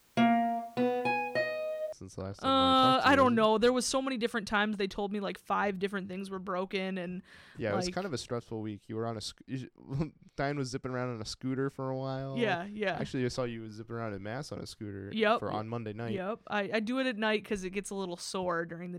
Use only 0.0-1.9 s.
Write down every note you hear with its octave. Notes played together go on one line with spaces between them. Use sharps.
A#3
B3
G#5
D#5